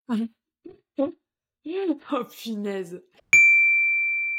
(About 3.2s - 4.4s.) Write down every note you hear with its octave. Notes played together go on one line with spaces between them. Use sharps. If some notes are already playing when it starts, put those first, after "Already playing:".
D7